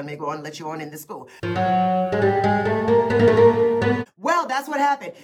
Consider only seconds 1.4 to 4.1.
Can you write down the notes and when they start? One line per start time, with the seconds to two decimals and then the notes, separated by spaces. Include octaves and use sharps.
1.43 F3
1.56 F#3
2.12 G#3
2.22 G3
2.44 G#3
2.65 A3
2.88 A#3
3.10 B3
3.19 A#3
3.28 A3
3.37 A#3
3.82 B3